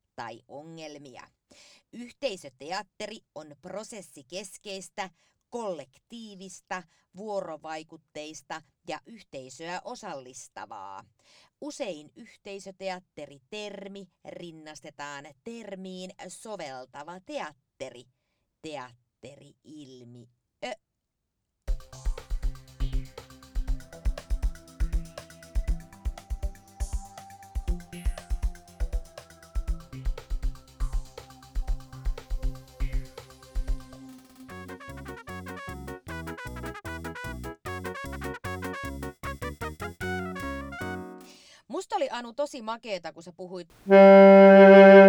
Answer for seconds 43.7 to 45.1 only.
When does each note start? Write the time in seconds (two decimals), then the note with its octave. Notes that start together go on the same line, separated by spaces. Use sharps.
43.88 G3